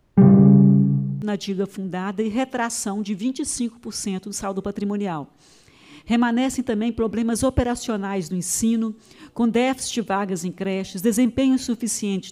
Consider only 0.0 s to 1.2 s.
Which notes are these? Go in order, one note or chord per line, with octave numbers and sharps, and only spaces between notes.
C#3 G3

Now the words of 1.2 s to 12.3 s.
na dívida fundada e retração de 25% do saldo patrimonial. Remanescem também problemas operacionais no ensino, com déficit de vagas em creches, desempenho insuficiente